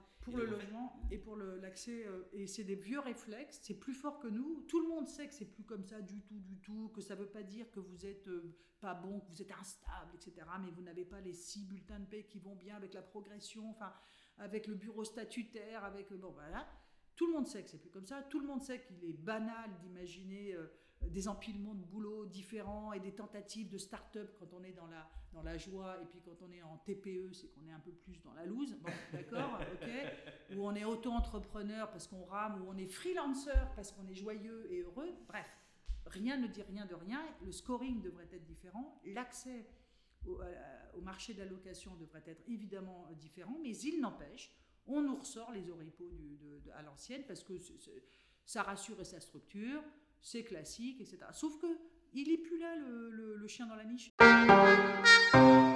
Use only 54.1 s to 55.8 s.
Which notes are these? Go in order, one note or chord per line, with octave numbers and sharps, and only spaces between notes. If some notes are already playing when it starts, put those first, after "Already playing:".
A#3 G4 A#4
G3 G4
G#4
A#4
C3 C4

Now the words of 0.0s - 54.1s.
Pour Et le fait, logement et pour l'accès, euh, et c'est des vieux réflexes, c'est plus fort que nous. Tout le monde sait que c'est plus comme ça du tout, du tout, que ça ne veut pas dire que vous êtes euh, pas bon, que vous êtes instable, etc. Mais vous n'avez pas les six bulletins de paie qui vont bien avec la progression, enfin, avec le bureau statutaire, avec. euh, Bon, voilà. Tout le monde sait que c'est plus comme ça. Tout le monde sait qu'il est banal d'imaginer euh, des empilements de boulots différents et des tentatives de start-up quand on est dans la, dans la joie et puis quand on est en TPE, c'est qu'on est un peu plus dans la loose. Bon, d'accord, ok. Ou on est auto-entrepreneur parce qu'on rame, ou on est freelancer parce qu'on est joyeux et heureux. Bref, rien ne dit rien de rien. Le scoring devrait être différent. L'accès au, au marché de la location devrait être évidemment euh, différent, mais il n'empêche, on nous ressort les oripeaux à l'ancienne parce que ça rassure et ça structure, c'est classique, etc. Sauf que il est plus là le, chien dans la niche.